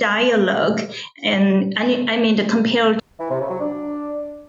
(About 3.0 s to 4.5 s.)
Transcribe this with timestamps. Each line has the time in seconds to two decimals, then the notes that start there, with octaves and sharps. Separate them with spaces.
3.19 E3
3.29 C3
3.39 C#3
3.50 F#3
3.60 D4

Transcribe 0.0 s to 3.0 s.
dialogue. And I mean, compared